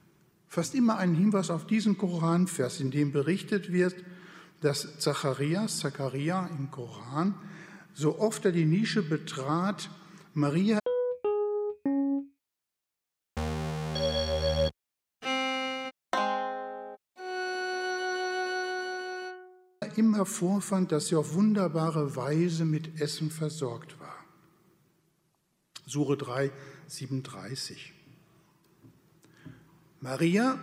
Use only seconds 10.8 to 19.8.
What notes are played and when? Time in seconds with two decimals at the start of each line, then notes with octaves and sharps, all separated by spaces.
10.86 B4
11.25 G#4
11.86 C#4
13.37 D#2
13.95 C#5
15.24 C4
16.13 G#3 C4
17.21 F#4 F#6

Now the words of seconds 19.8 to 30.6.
immer vorfand, dass sie auf wunderbare Weise mit Essen versorgt war. Sure 3, 37. Maria